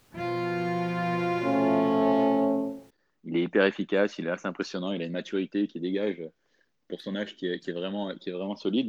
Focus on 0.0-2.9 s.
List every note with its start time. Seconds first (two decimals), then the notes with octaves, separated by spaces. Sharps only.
0.13 B2 F3 F4
1.43 C3 A3 C#4